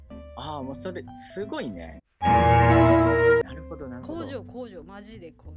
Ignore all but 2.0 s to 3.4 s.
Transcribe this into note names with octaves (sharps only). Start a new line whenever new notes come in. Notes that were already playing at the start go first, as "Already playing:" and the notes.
E2 A#2 G#5
E4
A#4